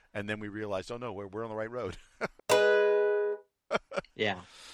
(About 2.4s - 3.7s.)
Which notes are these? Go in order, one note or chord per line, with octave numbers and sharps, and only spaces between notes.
G#3 B4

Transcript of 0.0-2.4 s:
and then we realized, oh no, we're we're on the right road.